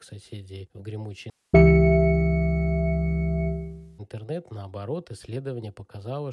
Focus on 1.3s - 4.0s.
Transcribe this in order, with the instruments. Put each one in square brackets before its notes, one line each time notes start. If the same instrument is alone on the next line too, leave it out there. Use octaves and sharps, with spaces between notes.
[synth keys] C#2 E3 G4 E5 C#7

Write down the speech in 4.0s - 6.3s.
интернет, наоборот, исследование показало,